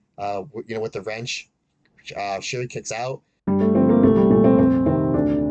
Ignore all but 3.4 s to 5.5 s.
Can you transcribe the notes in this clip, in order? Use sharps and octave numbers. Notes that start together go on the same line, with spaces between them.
G2 G3
A3
D3 F3 C4
A#3
C2 A3
G3
A#2 F3 A3
C4
F2 C4
C3 D#3 C4
D2 D4